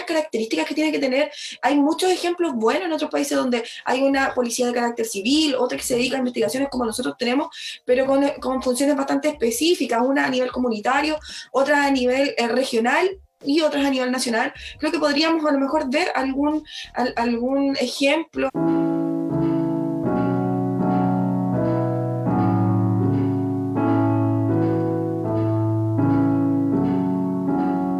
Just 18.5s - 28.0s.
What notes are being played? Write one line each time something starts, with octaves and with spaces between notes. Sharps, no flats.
E3 C#4 E4
C#3 E3 A3 E4
B2 F#3 C#4 F#4
B2 F#3 A3 C#4
B2 B3 E4
A2 F#3 C#4
C#3 A3 F#4
A2 A3 C#4 E4
E3 B3 F#4
A2 A3 E4
C#3 E3 C#4 E4
C#3 F#3 A3 F#4
F#3 C#4 E4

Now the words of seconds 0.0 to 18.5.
características que tiene que tener. Hay muchos ejemplos buenos en otros países donde hay una policía de carácter civil, otra que se dedica a investigaciones como nosotros tenemos, pero con, con funciones bastante específicas, una a nivel comunitario, otra a nivel eh, regional y otras a nivel nacional. Creo que podríamos a lo mejor ver algún, al- algún ejemplo